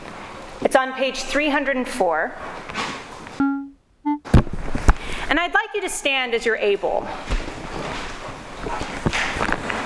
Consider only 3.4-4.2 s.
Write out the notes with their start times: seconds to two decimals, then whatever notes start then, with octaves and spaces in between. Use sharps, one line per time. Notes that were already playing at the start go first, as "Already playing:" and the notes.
Already playing: C#4
4.06 D4